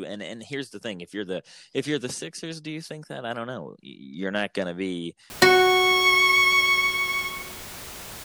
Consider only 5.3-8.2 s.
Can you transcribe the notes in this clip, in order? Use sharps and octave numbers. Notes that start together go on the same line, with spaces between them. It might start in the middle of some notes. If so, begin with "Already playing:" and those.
F#4 C#6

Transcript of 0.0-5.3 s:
And and here's the thing: if you're the if you're the Sixers, do you think that? I don't know. You're not going to be,